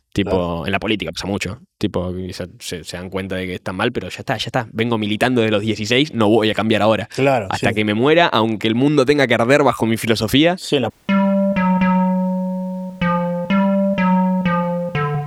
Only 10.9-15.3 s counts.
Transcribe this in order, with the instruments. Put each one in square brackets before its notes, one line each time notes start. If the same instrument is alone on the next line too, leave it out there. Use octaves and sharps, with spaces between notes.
[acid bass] G3
F#3
F#3
F3
G3
F#3
F3
D3